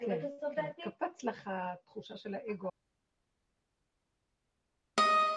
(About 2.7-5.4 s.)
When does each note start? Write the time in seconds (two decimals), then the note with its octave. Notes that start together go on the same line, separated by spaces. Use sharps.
4.98 D#5